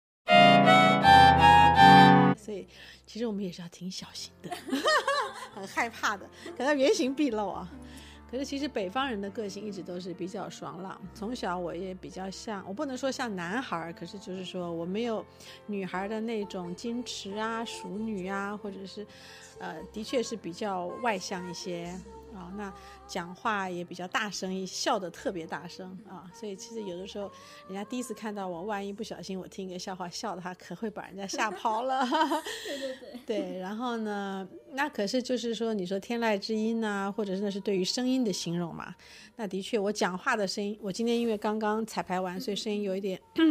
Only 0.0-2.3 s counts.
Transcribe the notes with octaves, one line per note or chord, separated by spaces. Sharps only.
C#3 E3 G3 B3 D#5 F5
E5 F#5
E2 C3 E3 G5 A5
G#5 A#5
C#3 F#3 B3 G5 A5